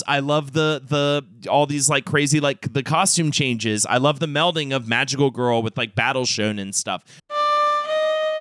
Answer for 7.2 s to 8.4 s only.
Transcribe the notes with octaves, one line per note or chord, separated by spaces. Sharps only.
D5
D#5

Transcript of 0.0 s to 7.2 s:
I love the the all these like crazy like the costume changes. I love the melding of magical girl with like battle shonen and stuff.